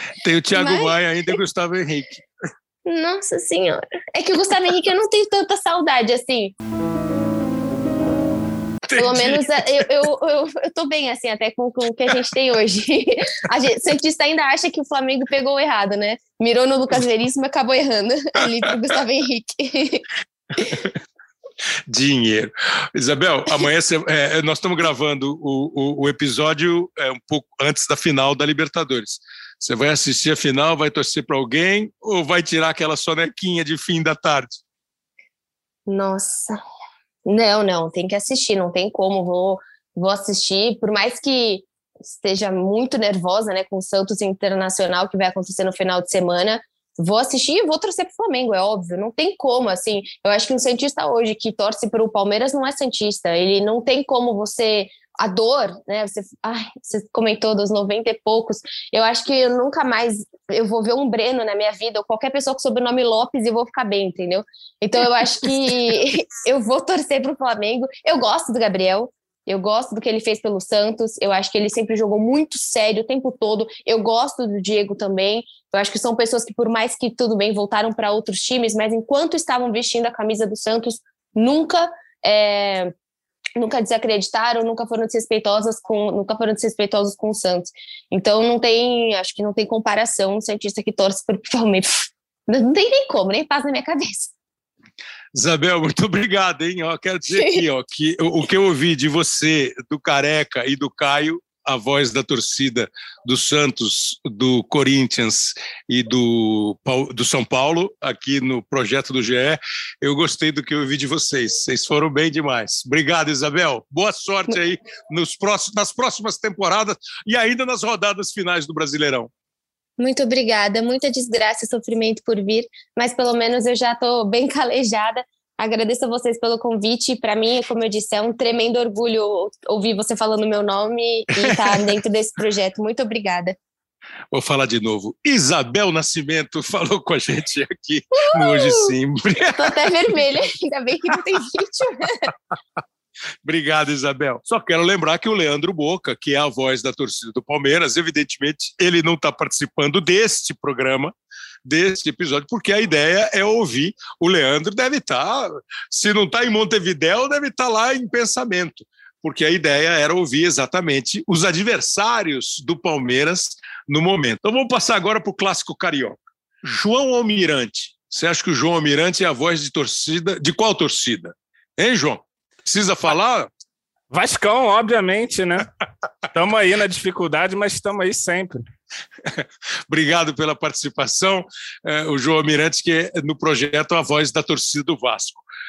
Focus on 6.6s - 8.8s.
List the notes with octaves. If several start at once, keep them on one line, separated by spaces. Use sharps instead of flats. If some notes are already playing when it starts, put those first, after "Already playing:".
Already playing: A2
E4
E3
D#4
A2 C#4
D#4
E3 C4
C#4
C3
D#4
E2 D#4
C#4
A2
A2